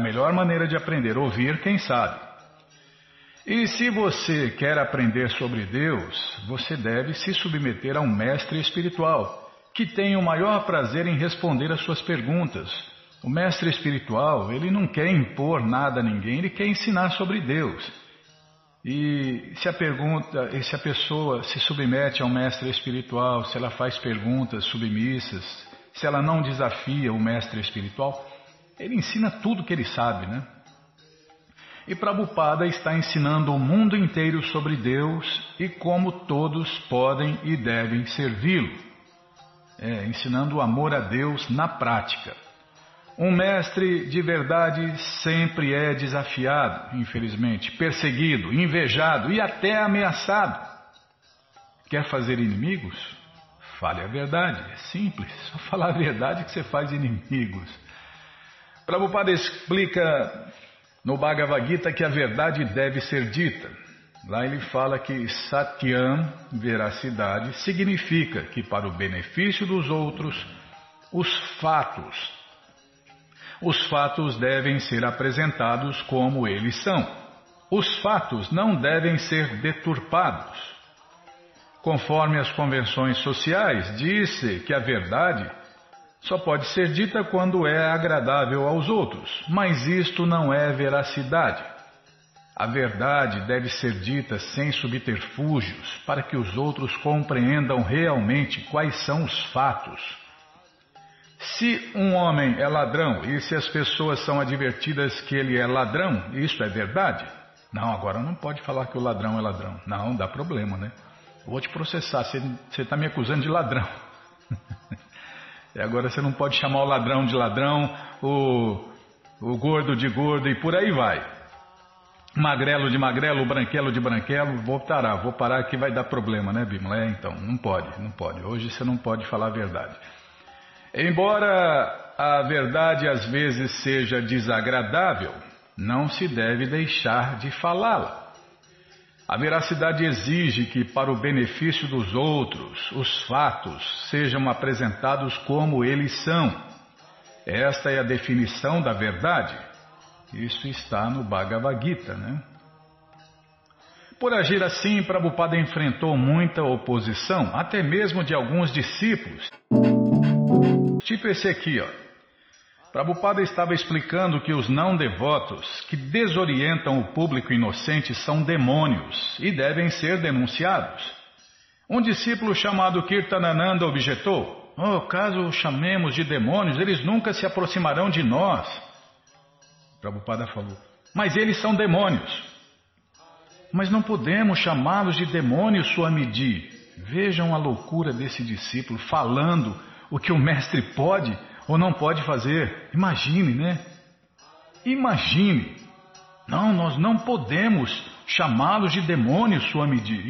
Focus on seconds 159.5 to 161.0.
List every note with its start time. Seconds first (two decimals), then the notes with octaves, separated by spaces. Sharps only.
159.71 B2 A3 D4
160.12 D3 A3 D4
160.50 C#3 F#3 B3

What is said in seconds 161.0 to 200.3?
tipo esse aqui, ó. Prabhupada estava explicando que os não devotos que desorientam o público inocente são demônios e devem ser denunciados. Um discípulo chamado Kirtanananda objetou: Oh, caso os chamemos de demônios, eles nunca se aproximarão de nós. Prabhupada falou: mas eles são demônios. Mas não podemos chamá-los de demônios, Swamiji. Vejam a loucura desse discípulo falando o que o mestre pode ou não pode fazer. Imagine, né? Imagine. Não, nós não podemos chamá-los de demônios, Swamiji.